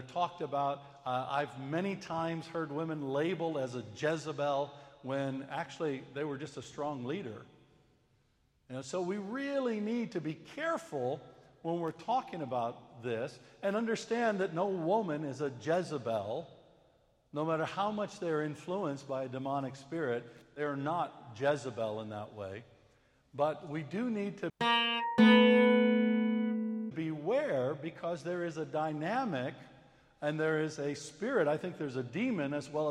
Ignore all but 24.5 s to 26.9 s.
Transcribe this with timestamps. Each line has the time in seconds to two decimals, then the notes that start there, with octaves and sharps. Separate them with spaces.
24.61 A#3
25.18 A3 B3 B5